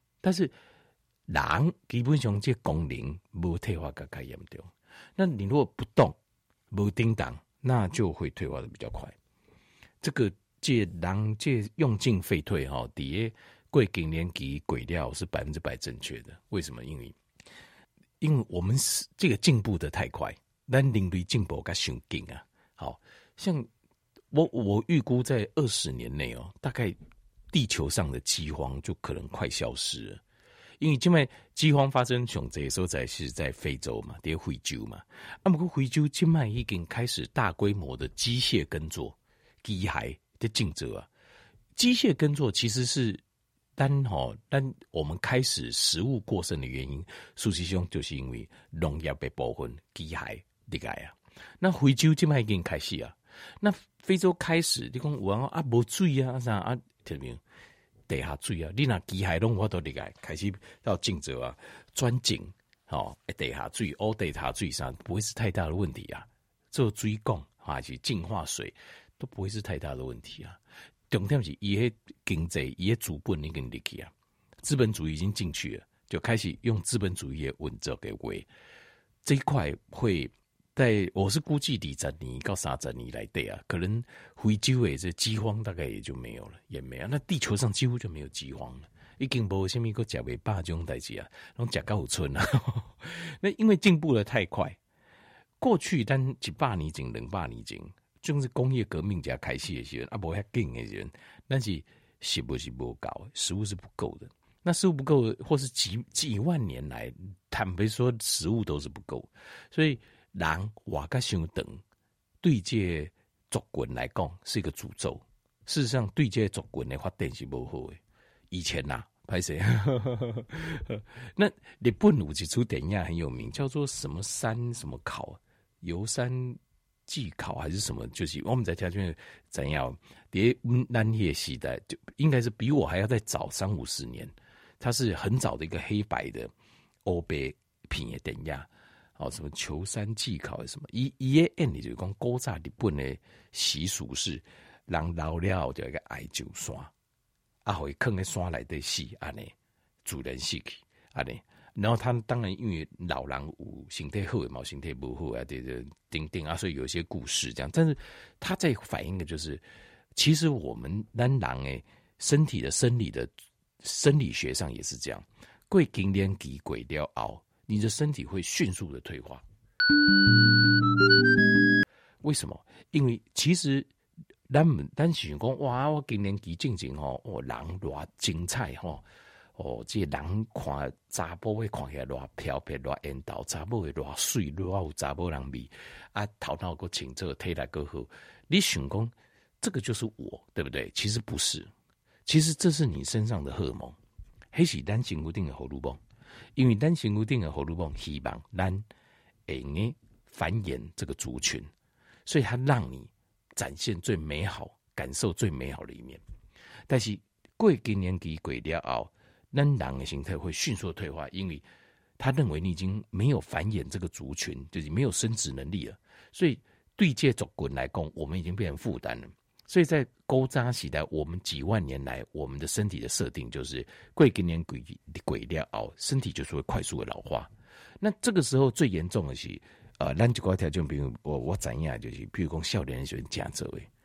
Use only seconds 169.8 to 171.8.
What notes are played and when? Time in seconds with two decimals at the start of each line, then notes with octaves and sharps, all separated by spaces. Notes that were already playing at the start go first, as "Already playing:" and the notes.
Already playing: F#6
169.90 D4
170.08 G3
170.27 A#2
170.45 A#3
170.64 D4
170.82 D4 E6
170.96 G4 F6
171.09 F#6
171.18 B3
171.23 G6
171.37 G#3 G#6
171.55 D4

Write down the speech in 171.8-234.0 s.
为什么？因为其实咱们咱想讲哇，我今年几进前吼，哦，人多精彩吼，哦，这人看查甫会看起来多飘飘多缘投，查某会多水多有查甫人味啊，头脑够清澈，体力够好。你想讲这个就是我，对不对？其实不是，其实这是你身上的荷尔蒙。还是咱身固定的荷尔蒙，因为咱身固定的荷尔蒙希望咱诶繁衍这个族群，所以它让你展现最美好、感受最美好的一面。但是过更年给鬼掉后，那狼的形态会迅速退化，因为他认为你已经没有繁衍这个族群，就是没有生殖能力了。所以对这族群来讲，我们已经变成负担了。所以在勾扎时代，我们几万年来，我们的身体的设定就是过更年鬼鬼掉哦，身体就是会快速的老化。那这个时候最严重的是，呃，咱就个条件，比如我我怎样，就是比如讲少年的时候加这位